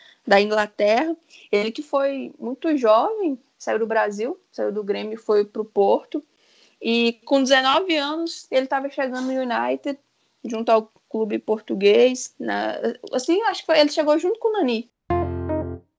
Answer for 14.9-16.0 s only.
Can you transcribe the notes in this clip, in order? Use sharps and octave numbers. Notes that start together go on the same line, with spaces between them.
F2 C3 F3 F4
D#4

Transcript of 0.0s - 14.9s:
da Inglaterra. Ele que foi muito jovem, saiu do Brasil, saiu do Grêmio foi para o Porto. E com 19 anos, ele estava chegando no United, junto ao clube português. Na, assim, acho que foi, ele chegou junto com o Nani,